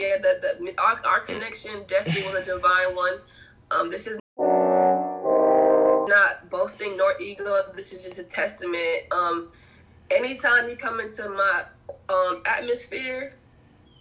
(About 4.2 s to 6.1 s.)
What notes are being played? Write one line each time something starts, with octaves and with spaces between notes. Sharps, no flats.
F#2 F#3 B3 D4
C2 D#3 G4 C5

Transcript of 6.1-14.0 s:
not boasting nor ego. This is just a testament. Um, anytime you come into my um, atmosphere,